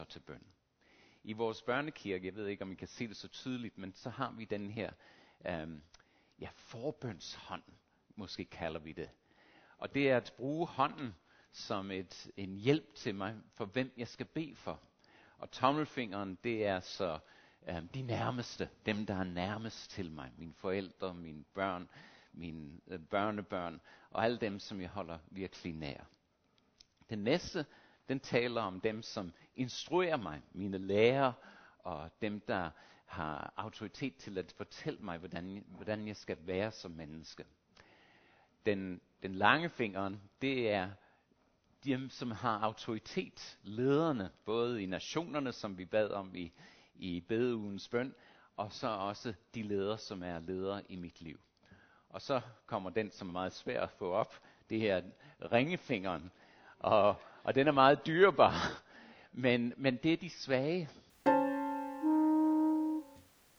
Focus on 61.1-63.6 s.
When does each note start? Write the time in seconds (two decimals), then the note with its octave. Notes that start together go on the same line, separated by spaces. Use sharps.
61.26 C#4 C5 A5
62.02 D#4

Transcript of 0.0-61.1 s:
til bøn. I vores børnekirke, jeg ved ikke, om I kan se det så tydeligt, men så har vi den her øhm, ja, forbønshånd, måske kalder vi det. Og det er at bruge hånden som et, en hjælp til mig, for hvem jeg skal bede for. Og tommelfingeren, det er så øh, de nærmeste, dem der er nærmest til mig. Mine forældre, mine børn, mine øh, børnebørn, og alle dem, som jeg holder virkelig nær. Den næste, den taler om dem, som instruerer mig, mine lærere, og dem, der har autoritet til at fortælle mig, hvordan, hvordan jeg skal være som menneske. Den, den lange fingeren, det er dem, som har autoritet, lederne, både i nationerne, som vi bad om i, i bedeugens bøn, og så også de ledere, som er ledere i mit liv. Og så kommer den, som er meget svær at få op, det her ringefingeren. Og, og den er meget dyrebar. Men, men det er de svage.